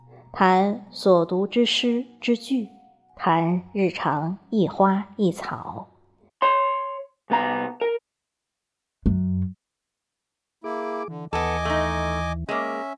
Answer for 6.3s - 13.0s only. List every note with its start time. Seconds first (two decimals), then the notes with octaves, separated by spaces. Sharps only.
6.42 C#5 C6
7.30 C2 B3 A#5
7.81 A#4
9.06 F#2
10.64 A#3 E4 G#4 D6
11.08 D3 E3
11.33 D#2 E3 B3 A4 D#5 G#5 D6
11.65 A3 D#4
12.49 G#3 A#3 C#4 E5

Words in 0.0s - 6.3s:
谈所读之诗之句，谈日常一花一草，